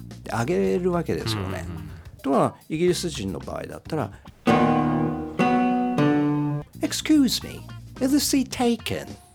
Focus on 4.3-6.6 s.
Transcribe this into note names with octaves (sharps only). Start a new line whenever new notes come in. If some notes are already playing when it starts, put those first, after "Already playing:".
D#2 A#2 D#3 B3
F#3 B3
D3